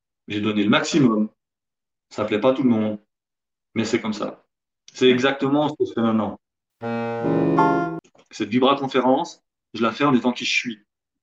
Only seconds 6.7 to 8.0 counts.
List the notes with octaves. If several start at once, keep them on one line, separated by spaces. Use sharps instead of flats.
A#2 A#3
C#2 E3
F4 G4 A5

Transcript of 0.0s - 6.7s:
J'ai donné le maximum. Ça plaît pas à tout le monde, mais c'est comme ça. C'est exactement ce que je fais maintenant.